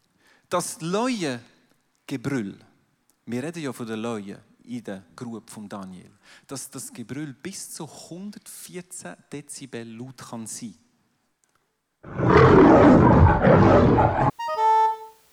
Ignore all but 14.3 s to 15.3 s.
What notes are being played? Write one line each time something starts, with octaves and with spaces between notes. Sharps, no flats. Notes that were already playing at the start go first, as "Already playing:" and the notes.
A#5
D#5
A4